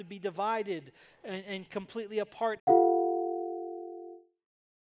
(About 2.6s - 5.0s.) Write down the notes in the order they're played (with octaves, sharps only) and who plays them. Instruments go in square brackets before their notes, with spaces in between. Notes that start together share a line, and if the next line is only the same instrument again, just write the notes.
[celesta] F4 G4 A4 F5 F#5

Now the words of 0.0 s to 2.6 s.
be divided and, and completely apart